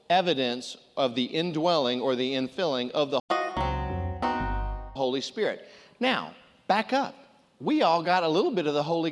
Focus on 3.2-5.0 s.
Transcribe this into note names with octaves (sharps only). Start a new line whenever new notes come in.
F4 F#4 D#5
C#2 F#3 C4
F2
B3 C4 D#4 F#4
G1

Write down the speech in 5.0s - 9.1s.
Holy Spirit. Now, back up. We all got a little bit of the Holy